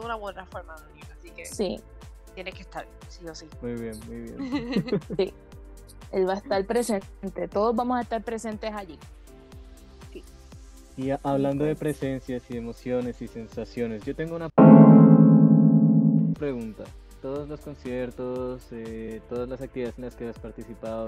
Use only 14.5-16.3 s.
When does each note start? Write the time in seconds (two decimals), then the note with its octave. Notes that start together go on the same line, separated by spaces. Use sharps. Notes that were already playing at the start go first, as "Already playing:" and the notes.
14.58 D#3 E3 G#3 A3 C4 C#4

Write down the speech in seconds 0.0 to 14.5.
una u otra forma, Daniel, así que Sí, tienes que estar, sí o sí. Muy bien, muy bien. Sí. Él va a estar presente. Todos vamos a estar presentes allí. Y hablando de presencias y emociones y sensaciones, yo tengo una